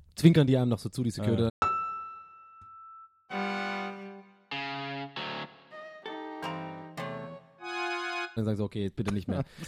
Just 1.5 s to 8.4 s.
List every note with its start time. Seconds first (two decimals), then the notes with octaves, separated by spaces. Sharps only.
1.62 E6
3.31 G3 B3 F4 F#5
4.52 C#3
5.17 D2 F#3
5.71 D#5
6.06 D#4 G4 A4
6.42 G2 E3 C4 A#5 C6
6.97 E2 C3 A3 C#5
7.61 F4 F#5 G#5 D#6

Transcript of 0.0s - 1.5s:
zwinkern die einem noch so zu, die Security, Ja.